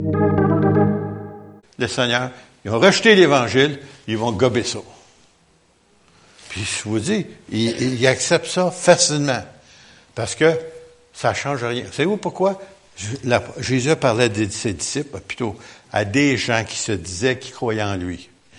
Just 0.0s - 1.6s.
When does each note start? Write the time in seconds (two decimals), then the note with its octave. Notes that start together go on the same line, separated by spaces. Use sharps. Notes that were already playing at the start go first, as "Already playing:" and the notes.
Already playing: G2 D#3
0.13 G#3 G#4
0.38 G#2 D#3 G3 G4
0.50 E4
0.63 G3 G4
0.75 G#3 G#4